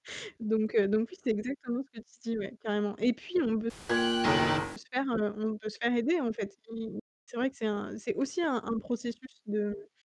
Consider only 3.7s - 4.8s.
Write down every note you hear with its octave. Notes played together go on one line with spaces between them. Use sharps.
A#2 G5 F#6 G#6
F#1 B1 D#3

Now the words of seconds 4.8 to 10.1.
se faire, on peut se faire aider en fait. C'est vrai que c'est un c'est aussi un processus de,